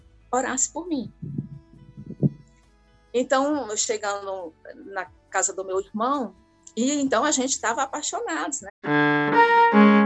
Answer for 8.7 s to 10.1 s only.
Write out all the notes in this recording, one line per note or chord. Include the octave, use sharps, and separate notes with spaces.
D3
A#4 A#5
G#3 C#4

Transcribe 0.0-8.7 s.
orasse por mim. Então, chegando na casa do meu irmão, e então a gente estava apaixonados, né?